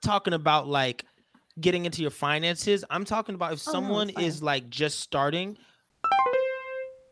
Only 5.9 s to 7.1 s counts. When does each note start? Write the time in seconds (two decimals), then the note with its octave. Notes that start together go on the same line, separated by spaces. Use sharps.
6.04 E6
6.12 G5
6.19 C6
6.26 B4
6.33 C5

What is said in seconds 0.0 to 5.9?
talking about like getting into your finances. I'm talking about if Oh, no, someone fine. is like just starting,